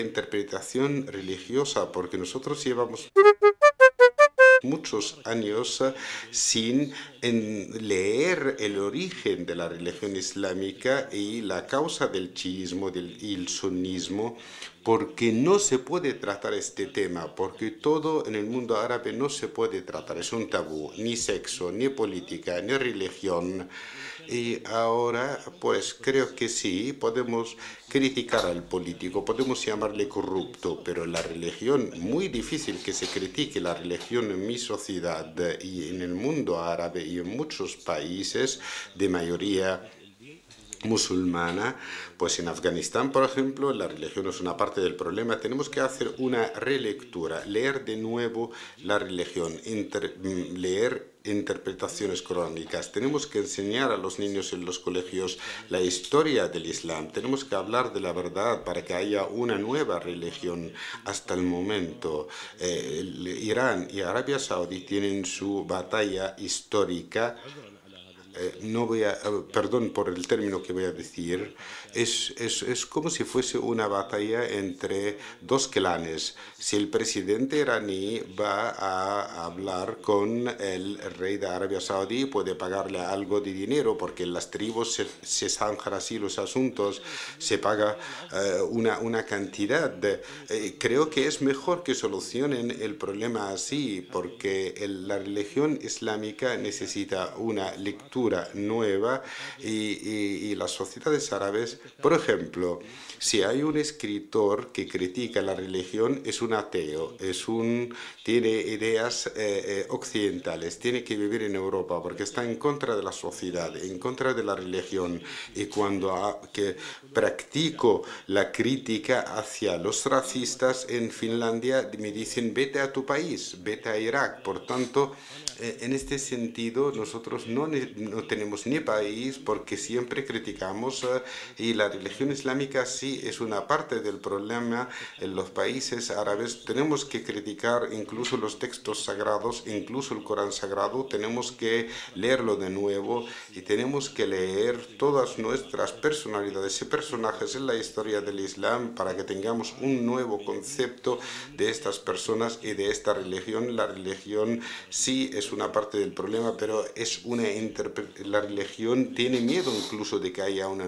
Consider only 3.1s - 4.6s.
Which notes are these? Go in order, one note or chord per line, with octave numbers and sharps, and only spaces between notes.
G4
G#4
G#4
D5
C5
B4
D5
C5